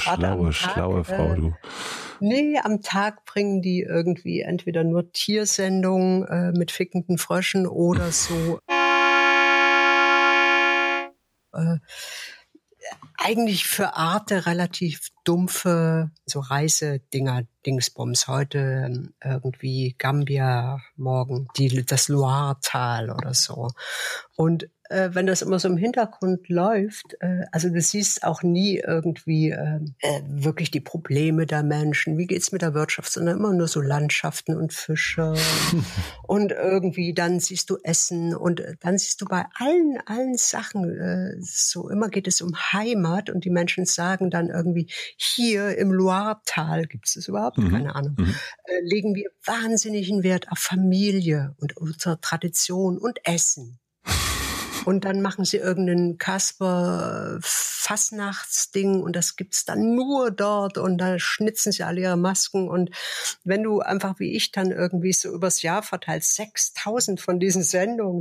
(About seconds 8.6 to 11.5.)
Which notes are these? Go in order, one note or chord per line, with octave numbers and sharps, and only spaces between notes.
C#4 F4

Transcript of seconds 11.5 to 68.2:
äh, eigentlich für Arte relativ dumpfe so Reisedinger, Dingsbums. Heute ähm, irgendwie Gambia, morgen die, das Loire-Tal oder so. Und äh, wenn das immer so im Hintergrund läuft, äh, also du siehst auch nie irgendwie äh, äh, wirklich die Probleme der Menschen, wie geht's mit der Wirtschaft, sondern immer nur so Landschaften und Fische und irgendwie dann siehst du Essen und äh, dann siehst du bei allen, allen Sachen, äh, so immer geht es um Heimat und die Menschen sagen dann irgendwie, hier im Loire-Tal, gibt es überhaupt? Mhm. Keine Ahnung, mhm. äh, legen wir wahnsinnigen Wert auf Familie und unsere Tradition und Essen. Und dann machen sie irgendeinen Kasper Fassnachtsding und das gibt's dann nur dort und da schnitzen sie alle ihre Masken und wenn du einfach wie ich dann irgendwie so übers Jahr verteilt 6000 von diesen Sendungen